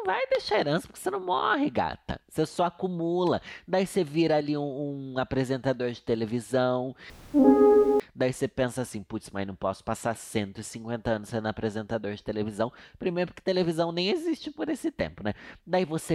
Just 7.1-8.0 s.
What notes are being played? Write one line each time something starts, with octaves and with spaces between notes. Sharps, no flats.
D4
C4
G#4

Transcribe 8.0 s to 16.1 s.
Daí você pensa assim, putz, mas não posso passar 150 anos sendo apresentador de televisão. Primeiro porque televisão nem existe por esse tempo, né? Daí você